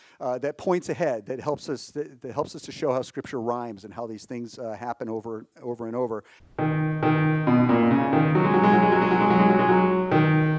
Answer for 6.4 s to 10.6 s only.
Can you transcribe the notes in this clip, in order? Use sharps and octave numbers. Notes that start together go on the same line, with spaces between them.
D#3
D#3
B2
A#2
C#3
D#3
F#3
G#3
F#3
G#3
F#3
G#3
F#3
G#3
F#3
G#3
F#3
G#3
F#3
G#3
F#3
D#3